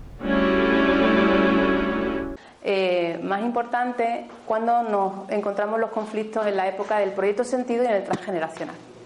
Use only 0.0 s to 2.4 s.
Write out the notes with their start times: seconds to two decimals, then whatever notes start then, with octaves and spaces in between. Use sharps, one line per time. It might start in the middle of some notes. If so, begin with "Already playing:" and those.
0.21 G3 A3 C#4 D4 E4 F#4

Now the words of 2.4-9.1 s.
eh, más importante cuando nos encontramos los conflictos en la época del proyecto sentido y en el transgeneracional.